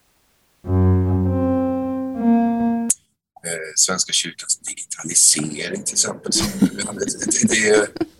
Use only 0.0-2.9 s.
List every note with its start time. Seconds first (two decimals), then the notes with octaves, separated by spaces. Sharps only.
0.67 F#2
1.26 C4
2.17 A#3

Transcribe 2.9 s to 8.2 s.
Svenska kyrkans digitalisering till exempel? Så, det, det,